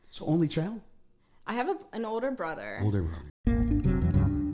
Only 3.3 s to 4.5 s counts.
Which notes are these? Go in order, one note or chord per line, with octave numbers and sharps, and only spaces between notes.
D#1 G#1 A#3
G#1 D4
F1 C3 F#3
E2 E3 F#3
C#2 G2 C#3 F#3
D4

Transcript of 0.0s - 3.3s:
so only child, I have a, an older brother. older brother.